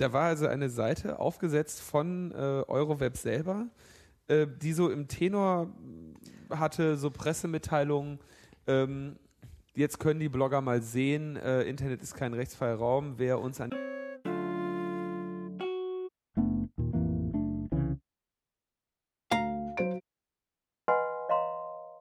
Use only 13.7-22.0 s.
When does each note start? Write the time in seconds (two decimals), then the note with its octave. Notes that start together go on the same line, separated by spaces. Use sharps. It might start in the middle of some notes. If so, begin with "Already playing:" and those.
13.72 C4 C#5
14.25 F#2 D3 A3 F4
15.61 F#4
16.37 F#1 A3 B3 D4
16.78 D#2 A#2
16.93 A1 F2 E3 A#3
17.33 F#1 A3 D4
17.72 C2 C#3 E3
19.31 D2 F5 A#5
19.77 F#3 C5 D7
20.88 B4 D#5 F#5 G#5 B5 C6
21.29 C#5 D#5 F5 A#5 C6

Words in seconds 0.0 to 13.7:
Da war also eine Seite aufgesetzt von äh, Euroweb selber, äh, die so im Tenor hatte, so Pressemitteilungen, ähm, jetzt können die Blogger mal sehen, äh, Internet ist kein rechtsfreier Raum, wer uns an